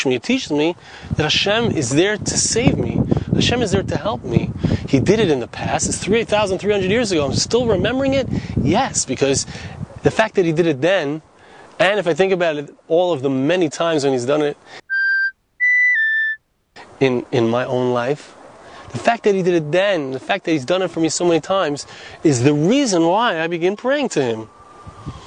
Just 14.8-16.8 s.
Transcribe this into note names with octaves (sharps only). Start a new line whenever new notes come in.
G6
B6
A6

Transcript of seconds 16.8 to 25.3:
in, in my own life, the fact that He did it then, the fact that He's done it for me so many times, is the reason why I begin praying to Him.